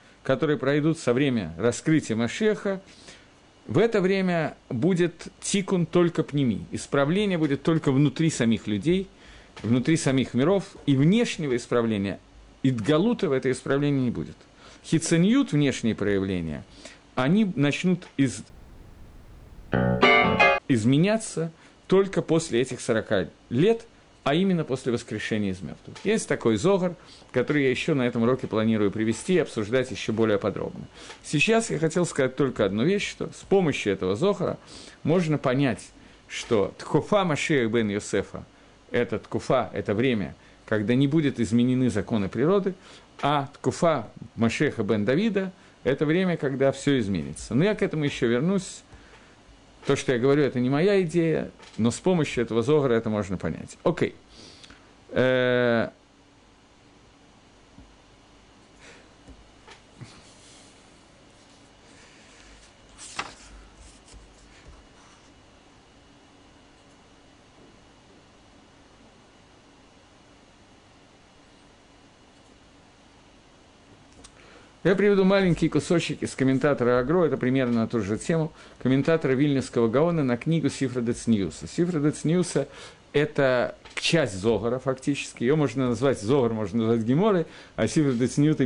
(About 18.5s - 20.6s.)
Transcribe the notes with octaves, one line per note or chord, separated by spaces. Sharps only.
B1
B3 G4 A4 D5 F5 F#5
B1 F2 A3
G4 G#4 C#5 D#5 F5 G#5